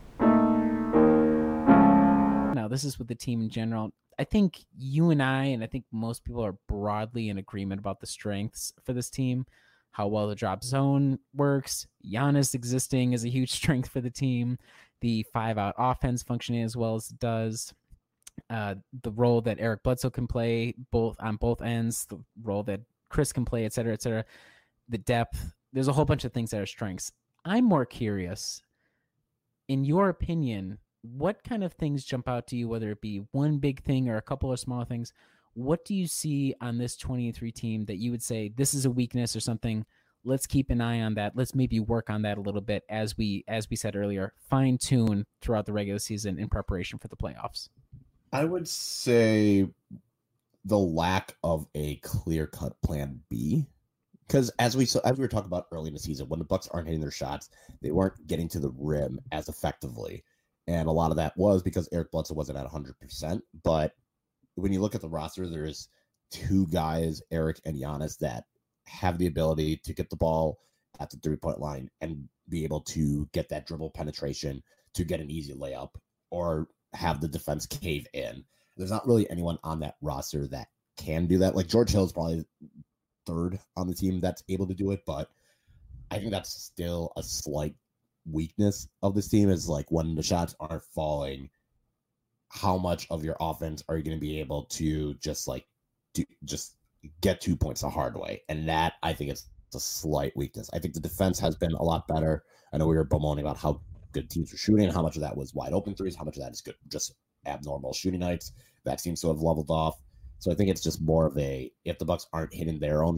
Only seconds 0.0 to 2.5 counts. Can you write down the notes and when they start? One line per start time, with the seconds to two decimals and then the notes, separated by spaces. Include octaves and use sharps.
0.20 A#2 A3 D#4
0.93 D#2 D#3 A#3
1.66 C#2 C#3 F3 A3 C#4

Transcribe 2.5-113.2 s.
Now, this is with the team in general. I think you and I, and I think most people are broadly in agreement about the strengths for this team. how well the drop zone works. Giannis existing is a huge strength for the team. The five out offense functioning as well as it does. Uh, the role that Eric Bledsoe can play both on both ends, the role that Khris can play, et cetera, et cetera. The depth. There's a whole bunch of things that are strengths. I'm more curious, in your opinion, what kind of things jump out to you, whether it be one big thing or a couple of small things? What do you see on this 23 team that you would say this is a weakness or something? Let's keep an eye on that. Let's maybe work on that a little bit as we, as we said earlier, fine tune throughout the regular season in preparation for the playoffs. I would say the lack of a clear cut plan B. Because as we saw, as we were talking about early in the season, when the Bucks aren't hitting their shots, they weren't getting to the rim as effectively, and a lot of that was because Eric Bledsoe wasn't at 100. percent But when you look at the roster, there's two guys, Eric and Giannis, that have the ability to get the ball at the three point line and be able to get that dribble penetration to get an easy layup or have the defense cave in. There's not really anyone on that roster that can do that. Like George Hill is probably third on the team that's able to do it, but I think that's still a slight weakness of this team is like when the shots aren't falling, how much of your offense are you going to be able to just like do, just get two points the hard way? And that I think is a slight weakness. I think the defense has been a lot better. I know we were bemoaning about how good teams were shooting, how much of that was wide open threes, how much of that is good just abnormal shooting nights. That seems to have leveled off. So I think it's just more of a if the Bucks aren't hitting their own